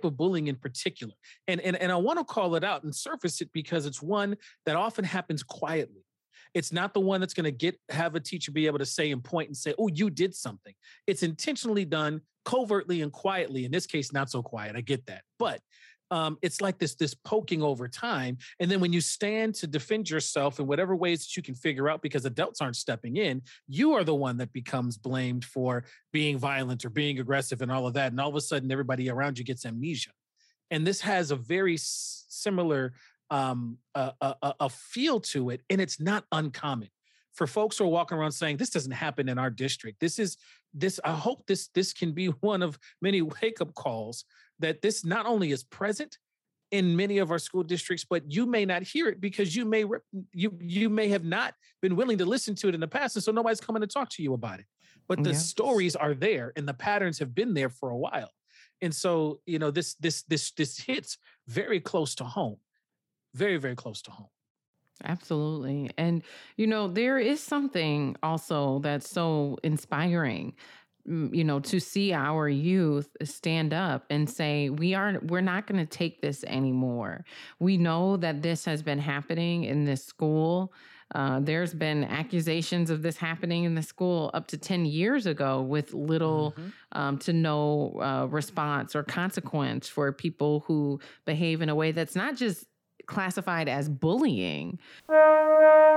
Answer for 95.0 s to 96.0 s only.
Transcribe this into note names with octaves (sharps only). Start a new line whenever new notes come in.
D#4
D#4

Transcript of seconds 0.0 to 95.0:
of bullying in particular. And, and, and I want to call it out and surface it because it's one that often happens quietly. It's not the one that's going to get have a teacher be able to say and point and say, "Oh, you did something." It's intentionally done covertly and quietly. In this case, not so quiet. I get that, but um, it's like this this poking over time and then when you stand to defend yourself in whatever ways that you can figure out because adults aren't stepping in you are the one that becomes blamed for being violent or being aggressive and all of that and all of a sudden everybody around you gets amnesia and this has a very s- similar um, a, a, a feel to it, and it's not uncommon for folks who are walking around saying this doesn't happen in our district. This is this. I hope this this can be one of many wake up calls that this not only is present in many of our school districts, but you may not hear it because you may you you may have not been willing to listen to it in the past, and so nobody's coming to talk to you about it. But the yeah. stories are there, and the patterns have been there for a while, and so you know this this this this hits very close to home very, very close to home. Absolutely. And, you know, there is something also that's so inspiring mm, you know to see our youth stand up and say we are we're not going to take this anymore we know that this has been happening in this school uh, there's been accusations of this happening in the school up to 10 years ago with little mm-hmm. um, to no uh, response or consequence for people who behave in a way that's not just classified as bullying,